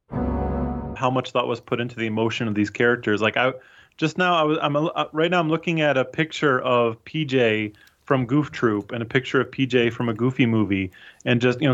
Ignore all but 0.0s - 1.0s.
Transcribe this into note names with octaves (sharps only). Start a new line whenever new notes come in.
G1 C#2 F#3 A#3 B3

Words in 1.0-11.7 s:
how much thought was put into the emotion of these characters, like I just now I was I'm a, uh, right now I'm looking at a picture of PJ from Goof Troop and a picture of PJ from a Goofy movie, and just you know